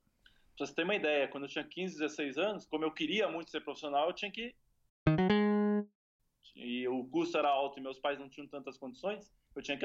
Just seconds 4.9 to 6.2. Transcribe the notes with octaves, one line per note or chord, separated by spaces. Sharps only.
D#3
F#3
G#3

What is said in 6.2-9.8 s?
E o custo era alto e meus pais não tinham tantas condições, eu tinha que